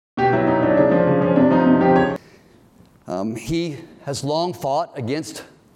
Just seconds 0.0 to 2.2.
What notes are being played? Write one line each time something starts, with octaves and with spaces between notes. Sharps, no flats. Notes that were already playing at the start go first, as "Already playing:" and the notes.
B2 G4
F#3 E4
B2 D#4
F#3 D4
C#3 D4
F3 D4
C#3 C#4
F3 C#4
C3 D4
F3 D#4
C3
F3 G4
C#3 C#5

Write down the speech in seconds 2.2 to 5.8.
Um, he has long fought against